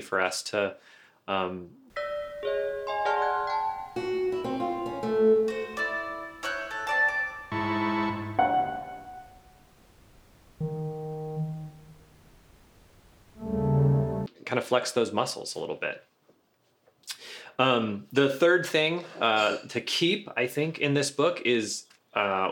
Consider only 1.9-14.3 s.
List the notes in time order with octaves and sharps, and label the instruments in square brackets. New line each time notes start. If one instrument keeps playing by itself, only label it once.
[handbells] D5 E6 A#6 B6
G#4 C#5 D#5
D#5 G#5 C6
G#4 D5 F#5 A5 C6 F6
F#6 G#6
G5 A5
[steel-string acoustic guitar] F#4
E4
C4
F4
C#4
A3
[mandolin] F#4 C5
E4 D5
E4 C#5 F#6 G6
A4
C4 D5 A5
D6
[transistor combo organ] G#2 E4 A5 C#6
[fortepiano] F#5
[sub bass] D#3
[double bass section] D#2 C#3 G3 A3